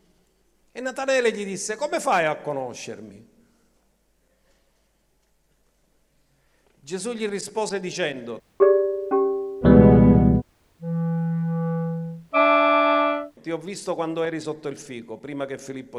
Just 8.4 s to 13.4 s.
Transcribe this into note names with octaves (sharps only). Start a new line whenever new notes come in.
G4 G#4 D5
C#4 G4
C#2 B2 E3 G3 G#3 B3
E3
D4 E5 G#5 A5 D6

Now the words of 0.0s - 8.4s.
E Natanaele gli disse, come fai a conoscermi? Gesù gli rispose dicendo,